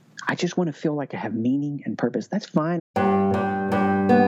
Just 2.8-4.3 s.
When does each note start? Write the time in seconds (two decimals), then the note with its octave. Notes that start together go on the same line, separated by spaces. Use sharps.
2.96 G2
3.34 G2
3.72 G2
4.09 B3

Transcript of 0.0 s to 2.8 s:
I just want to feel like I have meaning and purpose. That's fine.